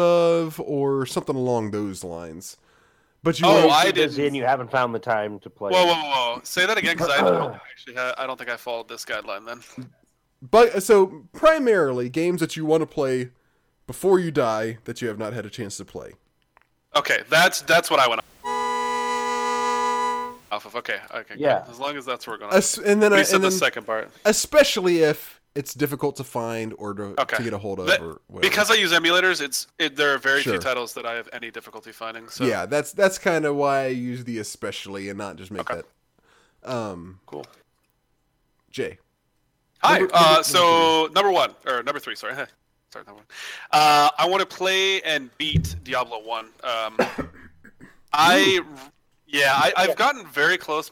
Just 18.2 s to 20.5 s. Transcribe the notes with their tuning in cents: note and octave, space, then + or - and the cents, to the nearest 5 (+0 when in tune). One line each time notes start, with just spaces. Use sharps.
B3 -35 G#4 +25 B5 +0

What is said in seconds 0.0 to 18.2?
of, or something along those lines. But you, Oh, I didn't- and you haven't found the time to play. Whoa, whoa, whoa! Say that again, because I don't actually. Ha- I don't think I followed this guideline. Then. but so primarily games that you want to play before you die that you have not had a chance to play. Okay, that's that's what I went